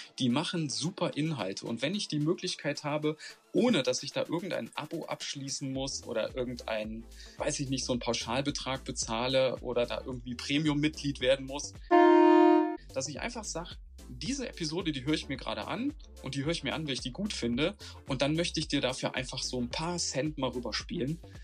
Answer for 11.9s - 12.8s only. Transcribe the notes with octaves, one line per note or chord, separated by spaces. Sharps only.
D#4 F4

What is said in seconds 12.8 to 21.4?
dass ich einfach sage, diese Episode, die höre ich mir gerade an und die höre ich mir an, weil ich die gut finde. Und dann möchte ich dir dafür einfach so ein paar Cent mal rüberspielen.